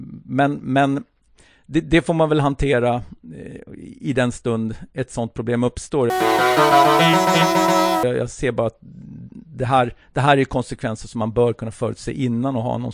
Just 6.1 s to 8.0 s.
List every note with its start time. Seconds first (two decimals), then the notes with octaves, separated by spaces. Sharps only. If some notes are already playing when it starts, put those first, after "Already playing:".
Already playing: F#4
6.20 A2
6.38 B2
6.57 D3 E4
6.71 C#3
6.85 D3
6.99 E3
7.13 F#3 E4
7.27 F#3
7.34 E3
7.41 F#3
7.55 F#3
7.68 F#3